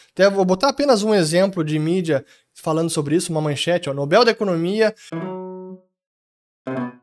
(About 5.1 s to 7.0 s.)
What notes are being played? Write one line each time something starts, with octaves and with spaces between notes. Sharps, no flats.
E3
F#3
C3
B2